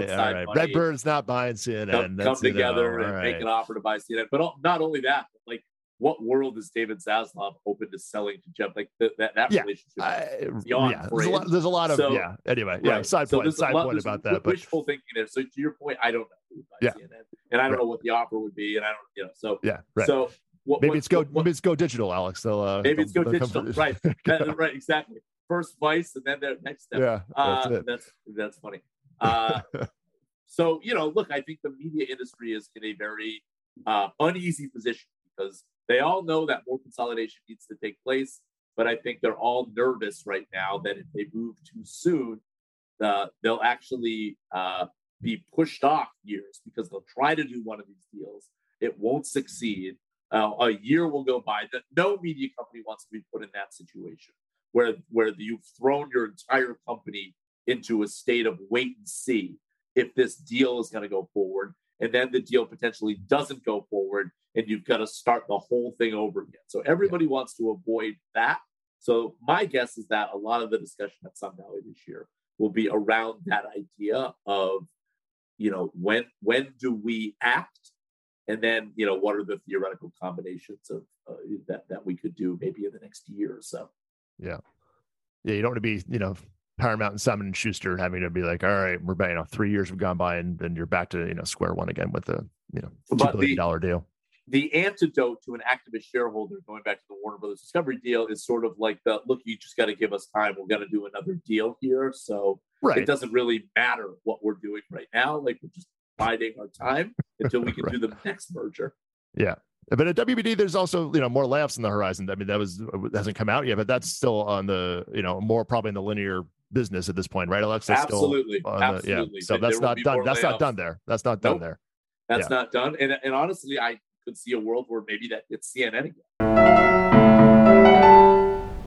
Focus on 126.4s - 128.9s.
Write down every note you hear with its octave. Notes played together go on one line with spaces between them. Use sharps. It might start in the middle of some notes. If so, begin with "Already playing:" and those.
Already playing: A2
F#3 E5
F5
E5
F#3
A2
A2
G3 E5
F#5
G3
A5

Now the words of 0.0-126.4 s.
outside yeah, right. Redbird's not buying CNN. Come, come together know, and right. make an offer to buy CNN. But not only that, like what world is David Zaslav open to selling to Jeff? Like the, that that yeah. relationship I, beyond yeah. There's a, lot, there's a lot of so, yeah. Anyway, yeah. Right. Side so point, side lot, point about that. Wishful thinking there. So to your point, I don't know. Yeah. CNN, and I don't right. know what the offer would be, and I don't, you know. So yeah. Right. So what, maybe what, it's go what, maybe it's go digital, Alex. They'll uh, maybe it's go digital. right. that, right. Exactly. First Vice, and then the next step. Yeah. That's uh, that's, that's funny. Uh, so you know, look, I think the media industry is in a very uh, uneasy position because they all know that more consolidation needs to take place, but I think they're all nervous right now that if they move too soon, uh, they'll actually uh, be pushed off years because they'll try to do one of these deals. It won't succeed. Uh, a year will go by. That no media company wants to be put in that situation where where you've thrown your entire company into a state of wait and see if this deal is going to go forward and then the deal potentially doesn't go forward and you've got to start the whole thing over again. So everybody yeah. wants to avoid that. So my guess is that a lot of the discussion at Sun Valley this year will be around that idea of, you know, when when do we act, and then you know what are the theoretical combinations of uh, that that we could do maybe in the next year or so. Yeah, yeah. You don't want to be, you know, Paramount and Simon and Schuster having to be like, all right, we're you know three years have gone by and then you're back to you know square one again with a you know two but billion dollar deal. The antidote to an activist shareholder going back to the Warner Brothers Discovery deal is sort of like the look, you just got to give us time. We're going to do another deal here, so right. it doesn't really matter what we're doing right now. Like we're just biding our time until we can right. do the next merger. Yeah, but at WBD, there's also you know more laughs in the horizon. I mean, that was hasn't come out yet, but that's still on the you know more probably in the linear business at this point, right, Alex? Absolutely, absolutely. The, yeah. So that's not done. That's layoffs. not done there. That's not done nope. there. That's yeah. not done. And and honestly, I could see a world where maybe that it's CNN again.